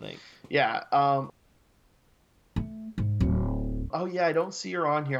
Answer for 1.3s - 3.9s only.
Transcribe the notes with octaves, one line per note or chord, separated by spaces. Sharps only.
A3
G#2
D1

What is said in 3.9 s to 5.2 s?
Oh yeah, I don't see her on here.